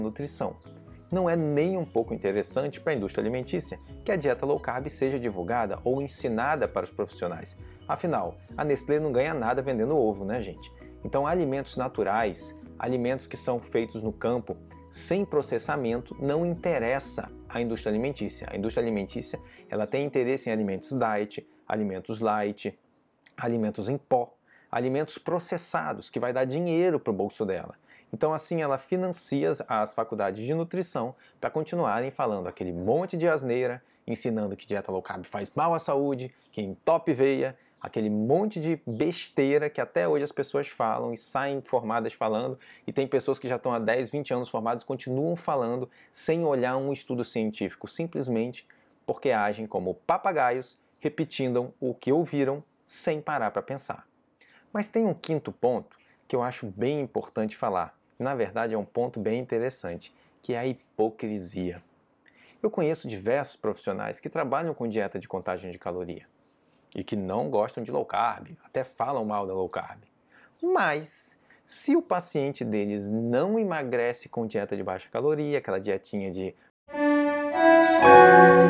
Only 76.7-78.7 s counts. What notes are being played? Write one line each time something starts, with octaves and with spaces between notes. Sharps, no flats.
D4
E4 F#5
F3 C#4 F#4 B4 G#5 C#6 G6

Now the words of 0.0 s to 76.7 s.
Nutrição não é nem um pouco interessante para a indústria alimentícia que a dieta low carb seja divulgada ou ensinada para os profissionais. Afinal, a Nestlé não ganha nada vendendo ovo, né, gente? Então, alimentos naturais, alimentos que são feitos no campo, sem processamento, não interessa à indústria alimentícia. A indústria alimentícia ela tem interesse em alimentos diet, alimentos light, alimentos em pó, alimentos processados, que vai dar dinheiro para o bolso dela. Então, assim, ela financia as faculdades de nutrição para continuarem falando aquele monte de asneira, ensinando que dieta low carb faz mal à saúde, que entope veia, aquele monte de besteira que até hoje as pessoas falam e saem formadas falando, e tem pessoas que já estão há 10, 20 anos formadas e continuam falando sem olhar um estudo científico, simplesmente porque agem como papagaios, repetindo o que ouviram sem parar para pensar. Mas tem um quinto ponto que eu acho bem importante falar. Na verdade, é um ponto bem interessante, que é a hipocrisia. Eu conheço diversos profissionais que trabalham com dieta de contagem de caloria e que não gostam de low carb, até falam mal da low carb. Mas se o paciente deles não emagrece com dieta de baixa caloria, aquela dietinha de